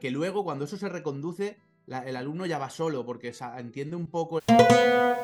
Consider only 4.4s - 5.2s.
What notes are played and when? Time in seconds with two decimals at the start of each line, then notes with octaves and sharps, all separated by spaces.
4.48 A#3
4.59 B4
4.70 B3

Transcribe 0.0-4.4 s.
Que luego cuando eso se reconduce, el alumno ya va solo porque entiende un poco